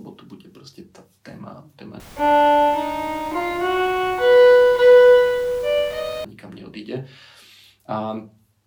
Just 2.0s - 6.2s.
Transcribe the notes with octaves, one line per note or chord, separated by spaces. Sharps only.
D4
D#4
F4
F#4
B4
B4
D5
D#5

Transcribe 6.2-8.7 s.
nikam neodíde. A